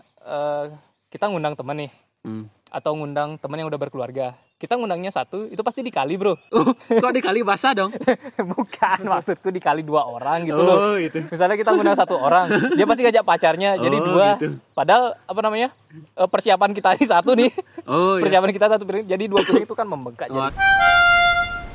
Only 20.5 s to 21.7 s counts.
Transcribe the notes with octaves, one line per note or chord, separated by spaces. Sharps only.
G5
F5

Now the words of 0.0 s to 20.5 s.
eh, kita ngundang temen nih. Hmm. atau ngundang temen yang udah berkeluarga kita ngundangnya satu itu pasti dikali bro oh kok dikali basah dong bukan maksudku dikali dua orang gitu loh oh itu misalnya kita ngundang satu orang dia pasti ngajak pacarnya jadi Oh, dua gitu. padahal apa namanya eh, persiapan kita ini satu nih oh ya persiapan kita satu piring jadi dua piring itu kan membengkak jadinya.